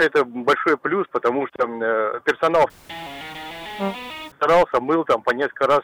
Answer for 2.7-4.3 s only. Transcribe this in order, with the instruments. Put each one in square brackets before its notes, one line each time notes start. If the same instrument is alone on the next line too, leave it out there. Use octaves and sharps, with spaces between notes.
[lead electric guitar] E3
C#3
D#3
D#3
E3
G#3
[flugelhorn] G3 [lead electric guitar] A#3
[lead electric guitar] B3
D#4